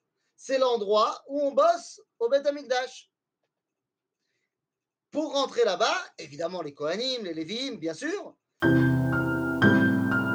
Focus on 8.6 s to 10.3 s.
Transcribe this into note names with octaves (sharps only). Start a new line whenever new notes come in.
E2 C3 E3 G6
F6
A2 G3 C4 G6
F6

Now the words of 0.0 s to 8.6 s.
C'est l'endroit où on bosse au Beth Amikdash. Pour rentrer là-bas, évidemment les Kohanim, les Lévim, bien sûr,